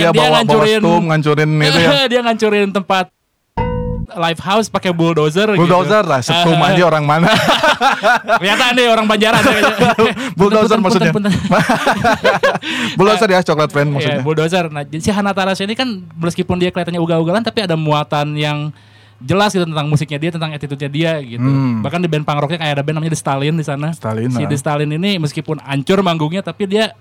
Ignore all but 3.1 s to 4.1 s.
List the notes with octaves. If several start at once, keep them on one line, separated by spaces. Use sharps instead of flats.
D#1 A1 B4 A#5